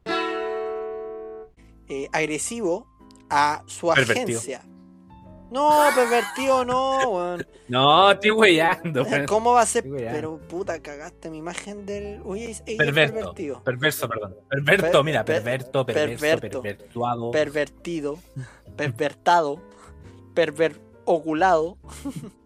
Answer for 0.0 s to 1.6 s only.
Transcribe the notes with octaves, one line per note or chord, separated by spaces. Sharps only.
A3 E4 F#4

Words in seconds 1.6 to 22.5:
eh, agresivo, a su Pervertido. agencia. No, pervertido no, weón. No, estoy weyando. ¿Cómo va a ser? Pero puta, cagaste mi imagen del Agent Perverto. pervertido. Perverso, perdón. Perverto, Per- mira, per- perverto, perverso, perverto. pervertuado. pervertido, pervertado, perver oculado.